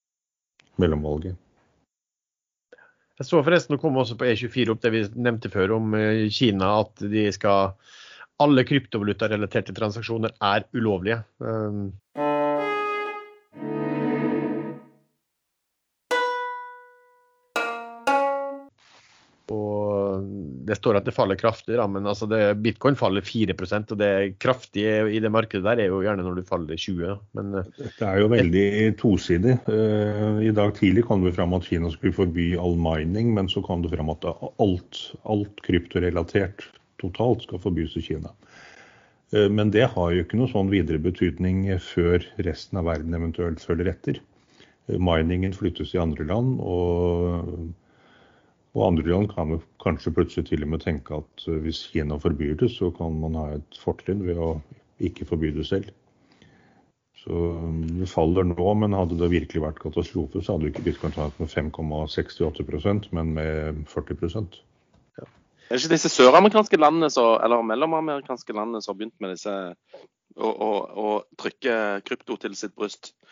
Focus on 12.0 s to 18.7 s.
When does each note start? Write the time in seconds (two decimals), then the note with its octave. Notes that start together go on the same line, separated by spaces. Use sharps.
12.16 D3
12.59 G#4
13.55 D3 A3 B3 D#4 E4
16.11 B4
17.56 A#3
18.07 C#4